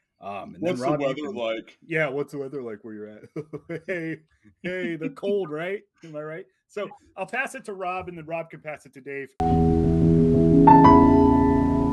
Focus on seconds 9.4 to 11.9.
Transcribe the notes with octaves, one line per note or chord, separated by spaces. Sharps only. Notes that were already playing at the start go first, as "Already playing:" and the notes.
Already playing: E2 F#5
E2
E3
E3
E2
E2
E3
C#3
C#3 A5
E2 B5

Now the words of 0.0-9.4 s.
Um, and What's then Rob, the weather can- like? Yeah, what's the weather like where you're at? hey, hey, the cold, right? Am I right? So I'll pass it to Rob, and then Rob can pass it to Dave.